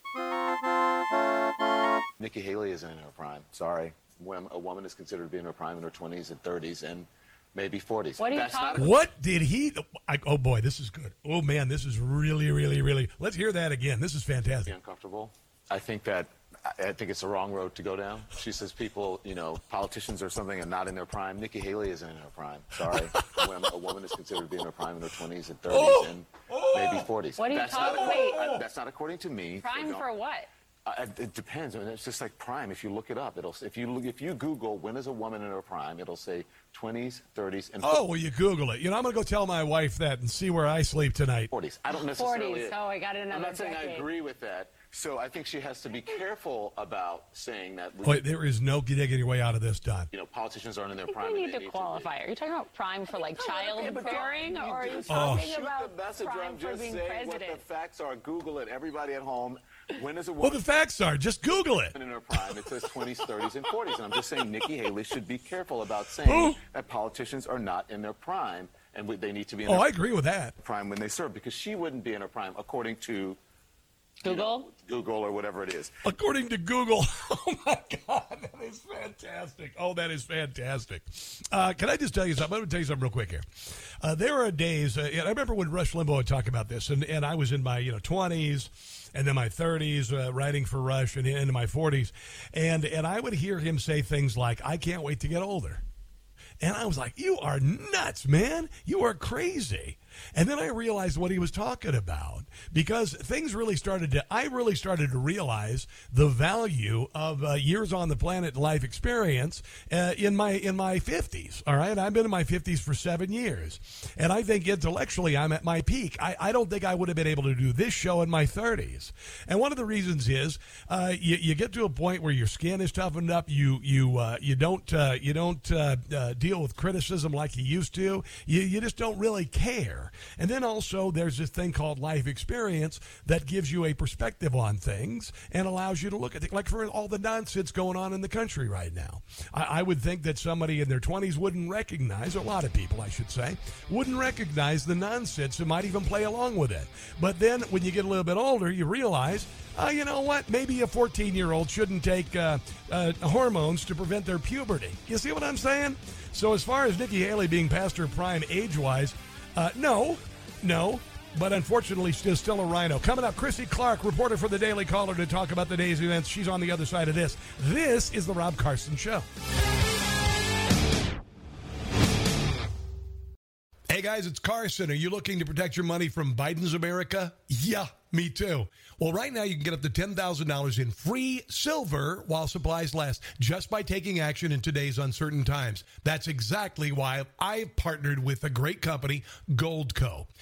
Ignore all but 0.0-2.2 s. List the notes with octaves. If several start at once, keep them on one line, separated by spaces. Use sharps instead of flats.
C#6
C4 F4 C6 D#6
A#5 C#6
A5 C6
C4 F4 A5 C6
A3 C#4 F4
A3 C#4 F4 A5 C6
A#5 C#6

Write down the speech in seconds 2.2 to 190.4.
Nikki Haley isn't in her prime. Sorry, when a woman is considered to be in her prime in her twenties and thirties and maybe forties. What are you talking? What did he? I, oh boy, this is good. Oh man, this is really, really, really. Let's hear that again. This is fantastic. Uncomfortable. I think that I think it's the wrong road to go down. She says people, you know, politicians or something are not in their prime. Nikki Haley isn't in her prime. Sorry. when a woman is considered to be in her prime in her 20s and 30s oh, and oh, maybe 40s. What are you that's talking about? Wait. That's not according to me. Prime for what? Uh, it depends. I mean, it's just like prime. If you look it up, it'll if you look, if you Google when is a woman in her prime, it'll say 20s, 30s, and 40s. oh, well, you Google it. You know, I'm gonna go tell my wife that and see where I sleep tonight. 40s. I don't necessarily. 40s. Oh, I got another. I'm not saying decade. I agree with that. So I think she has to be careful about saying that. We, Wait, there is no getting your way out of this, Don. You know, politicians aren't in their prime. We need to qualify. Are you talking about prime for like child okay, bearing, or are you oh. talking oh. about the message prime I'm just for being saying president? what the facts are. Google it. Everybody at home. When is a woman? Well, the facts are. Just Google it. In her prime, it says 20s, 30s, and 40s. And I'm just saying Nikki Haley should be careful about saying that politicians are not in their prime and they need to be in oh, their oh, I agree with that. prime when they serve because she wouldn't be in her prime according to Google? You know, Google or whatever it is. According to Google. Oh, my God. That is fantastic. Oh, that is fantastic. Uh, can I just tell you something? I'm going to tell you something real quick here. Uh, there are days, uh, I remember when Rush Limbaugh would talk about this, and, and I was in my you know 20s and then my 30s uh, writing for Rush and into my 40s. And, and I would hear him say things like, I can't wait to get older. And I was like, You are nuts, man. You are crazy. And then I realized what he was talking about because things really started to, I really started to realize the value of uh, years on the planet life experience uh, in my, in my 50s. All right. I've been in my 50s for seven years. And I think intellectually I'm at my peak. I, I don't think I would have been able to do this show in my 30s. And one of the reasons is uh, you, you, get to a point where your skin is toughened up. You, you, uh, you don't, uh, you don't uh, deal with criticism like you used to. You, you just don't really care. And then also, there's this thing called life experience that gives you a perspective on things and allows you to look at it. Like for all the nonsense going on in the country right now. I, I would think that somebody in their 20s wouldn't recognize, a lot of people, I should say, wouldn't recognize the nonsense and might even play along with it. But then when you get a little bit older, you realize, uh, you know what? Maybe a 14 year old shouldn't take uh, uh, hormones to prevent their puberty. You see what I'm saying? So as far as Nikki Haley being past her prime age wise, uh, no, no. But unfortunately, she's still a rhino. Coming up, Chrissy Clark, reporter for the Daily Caller, to talk about the day's events. She's on the other side of this. This is the Rob Carson Show. Hey guys, it's Carson. Are you looking to protect your money from Biden's America? Yeah, me too. Well, right now you can get up to $10,000 in free silver while supplies last just by taking action in today's uncertain times. That's exactly why I've partnered with a great company, Goldco.